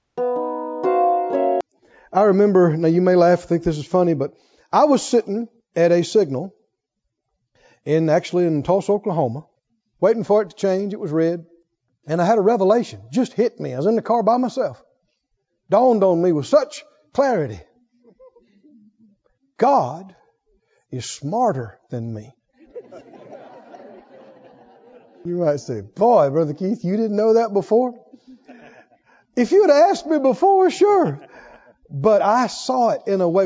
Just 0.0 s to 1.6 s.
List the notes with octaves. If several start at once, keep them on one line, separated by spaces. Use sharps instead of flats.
B3
D#4
F#4 C5 F5
A#3 C#4 C#5 E5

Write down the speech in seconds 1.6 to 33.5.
I remember, now you may laugh, think this is funny, but I was sitting at a signal in actually in Tulsa, Oklahoma, waiting for it to change. It was red. And I had a revelation. Just hit me. I was in the car by myself. Dawned on me with such clarity. God is smarter than me. You might say, boy, Brother Keith, you didn't know that before? If you had asked me before, sure. But I saw it in a way.